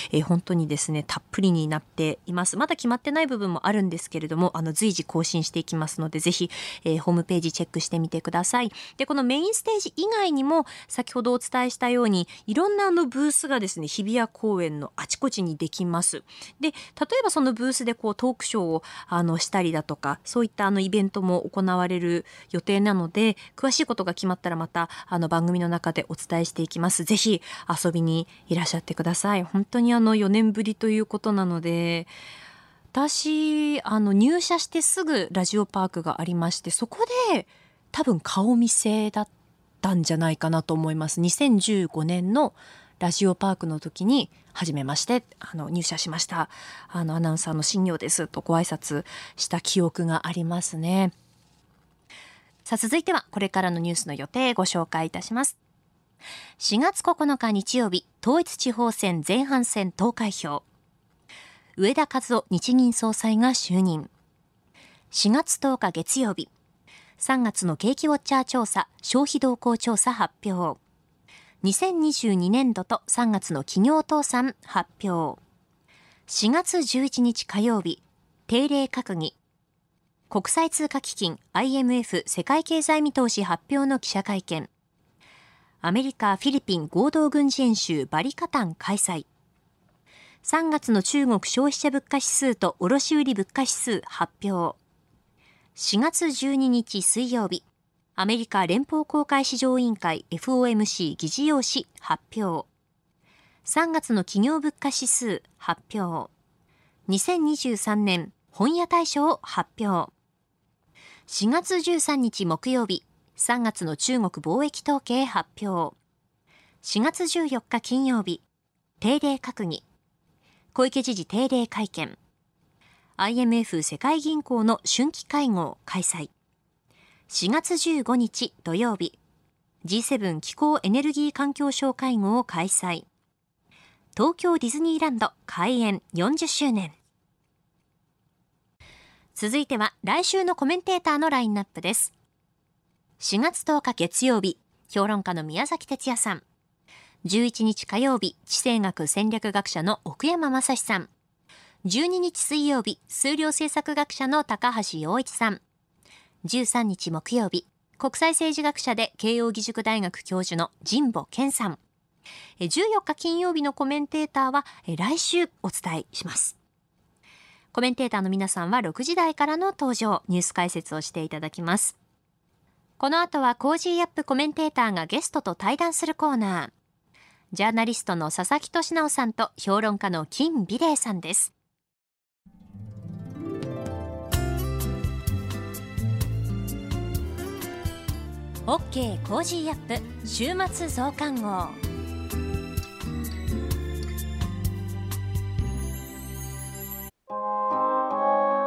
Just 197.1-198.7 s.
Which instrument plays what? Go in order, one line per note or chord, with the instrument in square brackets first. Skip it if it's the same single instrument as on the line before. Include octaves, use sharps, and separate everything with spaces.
[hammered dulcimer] G#3 [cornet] C5
[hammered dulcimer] C4 D#4 G4
[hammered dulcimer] G#3 [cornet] C#5
[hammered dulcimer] C4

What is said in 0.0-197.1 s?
えー、本当にですね、たっぷりになっています。まだ決まってない部分もあるんですけれども、あの、随時更新していきますので、ぜひ、えー、ホームページチェックしてみてください。で、このメインステージ以外にも、先ほどお伝えしたように、いろんなあのブースがですね、日比谷公園のあちこちにできます。で、例えばそのブースでこうトークショーをあのしたりだとか、そういったあのイベントも行われる予定なので、詳しいことが決まったらまたあの番組の中でお伝えしていきます。ぜひ遊びにいらっしゃってください。本当にあの4年ぶりということなのので、私、あの入社してすぐラジオパークがありまして、そこで多分顔見せだったんじゃないかなと思います。2015年の ラジオパークの時に、はじめまして、あの、入社しました。あの、アナウンサーの新業ですとご挨拶した記憶がありますね。さあ、続いては、これからのニュースの予定ご紹介いたします。4月9日日曜日、統一地方選前半戦投開票。上田和夫日銀総裁が就任。4月10日月曜日、3月の景気ウォッチャー調査、消費動向調査発表。2022年度と3月の企業倒産発表。4月11日火曜日、定例閣議。国際通貨基金 IMF 世界経済見通し発表の記者会見。アメリカ、フィリピン合同軍事演習バリカタン開催。3月の中国消費者物価指数と卸売物価指数発表。4月12日水曜日、アメリカ連邦公開市場委員会 FOMC 議事要旨発表。3月の企業物価指数発表。2023年本屋大賞発表。4月13日木曜日、3月の中国貿易統計発表。4月14日金曜日、定例閣議。小池知事定例会見。IMF 世界銀行の春季会合開催。4月15日土曜日、G7 気候エネルギー環境省会合を開催。東京ディズニーランド開園40周年。続いては来週のコメンテーターのラインナップです。4月10日月曜日、評論家の宮崎哲也さん。11日火曜日、地政学戦略学者の奥山正史さん。12日水曜日、数量政策学者の高橋洋一さん。13日木曜日、国際政治学者で慶応義塾大学教授の神保謙さん。14日金曜日のコメンテーターは来週お伝えします。コメンテーターの皆さんは6時台からの登場、ニュース解説をしていただきます。この後は Cozy up コメンテーターがゲストと対談するコーナー。ジャーナリストの佐々木俊尚さんと評論家の金美齢さんです。OK Cozy up 週末増刊号。